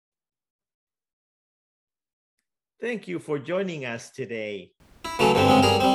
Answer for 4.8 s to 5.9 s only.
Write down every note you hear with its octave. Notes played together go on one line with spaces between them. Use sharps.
E4
C#3 E3 F#3 A3 A4
G2 D3 E3 C4
C#3 G#3 C4
G3 G#4 A#4
G3 C4